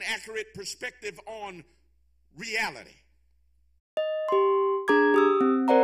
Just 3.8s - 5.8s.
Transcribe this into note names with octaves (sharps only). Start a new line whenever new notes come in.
D#5
G4 C6
D4 G#4 A#5 D6 G#6
G4 D#6 E6
C4
A#4 C5 D5 F#5 A#5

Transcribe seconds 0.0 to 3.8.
accurate perspective on reality.